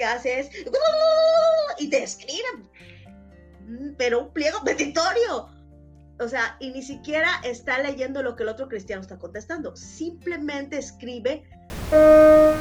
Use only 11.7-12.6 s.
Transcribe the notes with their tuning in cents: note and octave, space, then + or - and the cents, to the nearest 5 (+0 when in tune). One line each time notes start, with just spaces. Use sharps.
D#4 -15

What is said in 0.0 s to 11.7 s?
que hace es y te escribe, pero un pliego petitorio. O sea, y ni siquiera está leyendo lo que el otro cristiano está contestando. Simplemente escribe